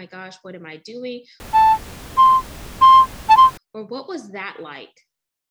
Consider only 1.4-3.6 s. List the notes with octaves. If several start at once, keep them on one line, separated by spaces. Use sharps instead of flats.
A5
C6
C6
A5
C6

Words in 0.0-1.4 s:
gosh what am i doing?